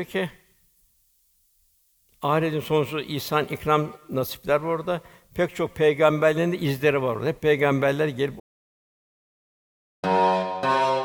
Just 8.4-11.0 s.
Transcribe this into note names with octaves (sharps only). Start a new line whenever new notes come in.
F#2
C3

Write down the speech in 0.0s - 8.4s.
ki ahiretin sonsuz ihsan ikram nasipler var orada. Pek çok peygamberlerin de izleri var orada. Hep peygamberler gelip